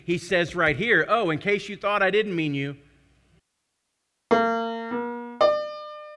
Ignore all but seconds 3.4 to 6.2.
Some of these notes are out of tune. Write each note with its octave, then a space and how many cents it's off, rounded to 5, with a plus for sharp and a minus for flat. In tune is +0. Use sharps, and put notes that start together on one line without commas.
A#3 -30
A#3 +45
D5 +40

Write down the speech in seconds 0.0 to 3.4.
He says right here, Oh, in case you thought I didn't mean you,